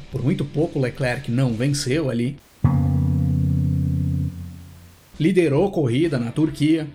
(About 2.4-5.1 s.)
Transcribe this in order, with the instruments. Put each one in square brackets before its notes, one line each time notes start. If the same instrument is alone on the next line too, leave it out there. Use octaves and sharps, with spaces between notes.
[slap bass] F2 C#3 A#3 B3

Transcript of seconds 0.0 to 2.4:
Por muito pouco, Leclerc não venceu ali.